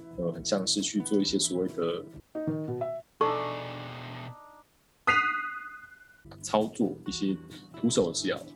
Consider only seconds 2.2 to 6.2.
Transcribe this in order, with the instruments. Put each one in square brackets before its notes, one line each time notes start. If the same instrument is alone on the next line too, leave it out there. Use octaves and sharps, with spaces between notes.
[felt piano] D#4
D#3
B2
E5
[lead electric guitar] B2 G#4 [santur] D4 D#4 [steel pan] A4 [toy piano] C#6
[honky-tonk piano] D#6 F#6 B6 C7 D#7 F7